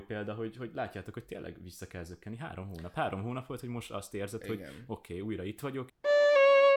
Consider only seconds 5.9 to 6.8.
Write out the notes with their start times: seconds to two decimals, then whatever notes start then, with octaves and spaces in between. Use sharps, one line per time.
6.06 D5
6.36 C#5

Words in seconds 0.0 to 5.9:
példa, hogy, hogy látjátok, hogy tényleg vissza kell zökkenni. Három hónap. Három hónap volt, hogy most azt érzed, hogy Igen. oké, okay, újra itt vagyok,